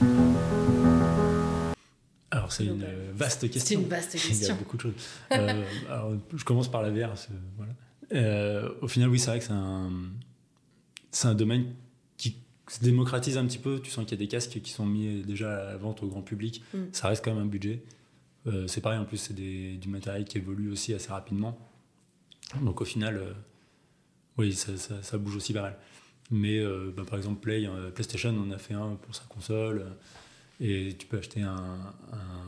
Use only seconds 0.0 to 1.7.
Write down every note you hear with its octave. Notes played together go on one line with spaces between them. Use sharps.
B2
E2
E2
G#3
B2
E2
E2
G#3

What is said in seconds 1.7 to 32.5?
alors c'est une vaste question. C'est une vaste question. Il y a beaucoup de choses. Euh, alors, je commence par la VR. Voilà. au final, oui, c'est vrai que c'est un, c'est un domaine qui se démocratise un petit peu. Tu sens qu'il y a des casques qui sont mis déjà à la vente au grand public. Mm. Ça reste quand même un budget. Euh, c'est pareil, en plus, c'est du matériel qui évolue aussi assez rapidement. Donc au final, euh, oui, ça, bouge aussi pas mal. Mais euh, bah, par exemple, Play, PlayStation, on a fait un pour sa console. Et tu peux acheter un.